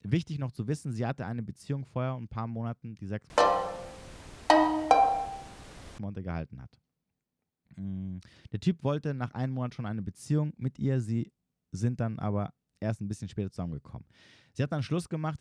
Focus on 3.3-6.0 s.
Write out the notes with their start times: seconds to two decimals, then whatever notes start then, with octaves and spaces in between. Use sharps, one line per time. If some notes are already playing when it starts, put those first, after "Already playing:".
3.38 F3 G3 D5
4.50 D#4 D#5 B5
4.91 G5